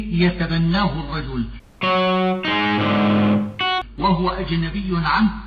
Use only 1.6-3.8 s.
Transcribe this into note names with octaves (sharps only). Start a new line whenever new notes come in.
F#3 C#5
G#3 D#4
G#2 D3
F#4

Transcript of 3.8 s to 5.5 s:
وهو أجنبي عنه